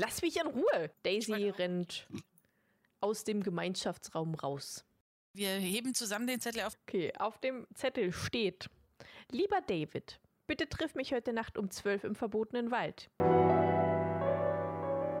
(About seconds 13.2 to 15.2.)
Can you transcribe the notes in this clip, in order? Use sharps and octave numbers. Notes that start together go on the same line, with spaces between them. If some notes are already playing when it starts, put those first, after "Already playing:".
Already playing: G2 E3 B3 D4 F#4
F#5
E5
E5
C#5
D5
C#5
D5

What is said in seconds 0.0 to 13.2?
Lass mich in Ruhe. Daisy rennt aus dem Gemeinschaftsraum raus. Wir heben zusammen den Zettel auf. Okay, auf dem Zettel steht: Lieber David, bitte triff mich heute Nacht um 12 im verbotenen Wald.